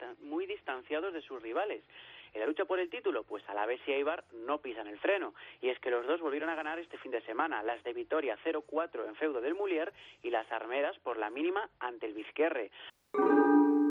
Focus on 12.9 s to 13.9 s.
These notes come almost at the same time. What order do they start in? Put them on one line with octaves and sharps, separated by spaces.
G#4 C#4 F4 A4 D4